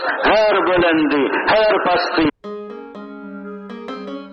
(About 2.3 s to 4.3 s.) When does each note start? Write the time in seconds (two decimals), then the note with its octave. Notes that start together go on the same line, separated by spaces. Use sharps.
2.44 G#3 G#4
2.69 A#3 C#4
2.94 G#3 C#4
3.20 G3
3.44 G#4
3.69 A#3 G#4
3.88 C4
3.95 G3
4.07 C#4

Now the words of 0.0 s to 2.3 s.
ہر بلندی، ہر پستی،